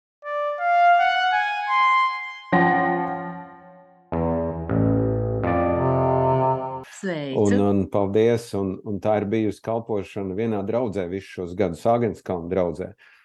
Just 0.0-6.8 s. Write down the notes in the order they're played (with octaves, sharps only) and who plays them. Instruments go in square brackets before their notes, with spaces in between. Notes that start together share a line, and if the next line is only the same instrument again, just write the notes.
[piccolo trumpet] D5
F5
F#5
G#5
C6
[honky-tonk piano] F3 C#4 F#5 G5 C6 A#6
[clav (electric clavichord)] E2
A1
F2 D5
[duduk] C3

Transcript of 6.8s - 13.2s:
Sveicu. un, un paldies! Un, un tā ir bijusi kalpošana vienā draudzē visus šos gadus, Āgenskalna draudzē.